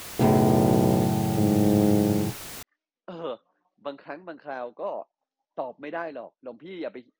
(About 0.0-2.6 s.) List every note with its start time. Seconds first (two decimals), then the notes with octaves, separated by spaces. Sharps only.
0.19 B1 F#2 A2 C#3
1.37 G#2